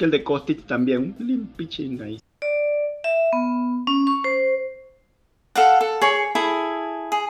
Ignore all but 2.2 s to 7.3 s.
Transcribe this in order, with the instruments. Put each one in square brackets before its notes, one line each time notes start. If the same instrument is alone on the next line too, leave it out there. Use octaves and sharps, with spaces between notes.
[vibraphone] D5
E5
B3
C#4
C#6
C5
[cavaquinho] A4 F5 F#5
A4
G#4 C#5
E4 G#4 A4
G#4